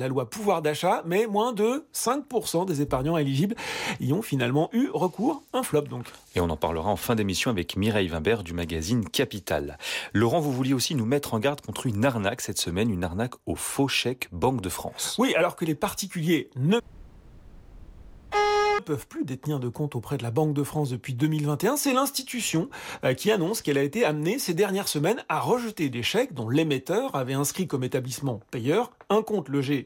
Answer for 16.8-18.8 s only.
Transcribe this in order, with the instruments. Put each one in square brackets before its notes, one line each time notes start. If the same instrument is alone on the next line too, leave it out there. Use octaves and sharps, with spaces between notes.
[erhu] G#4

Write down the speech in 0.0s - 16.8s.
la loi pouvoir d'achat, mais moins de 5% des épargnants éligibles y ont finalement eu recours, un flop donc. Et on en parlera en fin d'émission avec Mireille Wimbert du magazine Capital. Laurent, vous vouliez aussi nous mettre en garde contre une arnaque cette semaine, une arnaque au faux chèque Banque de France. Oui, alors que les particuliers ne